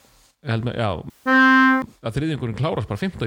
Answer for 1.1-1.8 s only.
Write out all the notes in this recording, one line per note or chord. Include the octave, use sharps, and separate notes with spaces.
C4